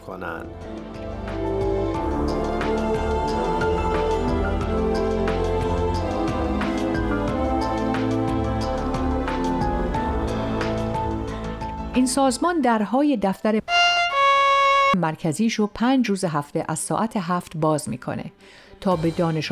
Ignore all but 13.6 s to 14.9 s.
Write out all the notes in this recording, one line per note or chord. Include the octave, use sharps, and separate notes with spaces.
F5
C#5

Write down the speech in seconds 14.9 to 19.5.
مرکزیش رو پنج روز هفته از ساعت هفت باز می‌کنه. تا به دانش